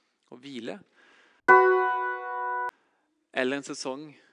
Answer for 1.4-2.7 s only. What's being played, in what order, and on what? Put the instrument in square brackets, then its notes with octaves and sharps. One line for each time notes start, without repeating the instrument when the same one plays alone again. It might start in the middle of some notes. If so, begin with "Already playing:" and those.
[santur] F#4 B4